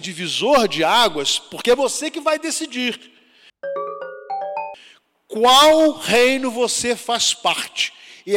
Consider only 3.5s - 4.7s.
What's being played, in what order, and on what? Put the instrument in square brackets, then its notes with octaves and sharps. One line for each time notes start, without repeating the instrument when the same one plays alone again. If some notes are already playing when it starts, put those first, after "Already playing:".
[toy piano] C#5
G#4
A4
C5
G5
D5
A5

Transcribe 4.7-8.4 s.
qual reino você faz parte. E